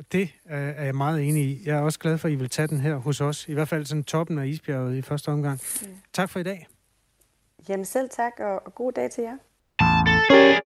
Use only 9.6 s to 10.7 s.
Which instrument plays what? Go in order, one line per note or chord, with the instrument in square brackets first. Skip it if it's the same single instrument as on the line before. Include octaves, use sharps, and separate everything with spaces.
[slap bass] A1 E2 [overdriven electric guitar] A5
[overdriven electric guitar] A4
[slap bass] C#4 [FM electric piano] G4 A#4 C#5 [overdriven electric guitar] G#4 D5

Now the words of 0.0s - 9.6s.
det øh, er jeg meget enig i. Jeg er også glad for, at I vil tage den her hos os. I hvert fald sådan toppen af isbjerget i første omgang. Mm. Tak for i dag. Jamen selv tak, og, og god dag til jer.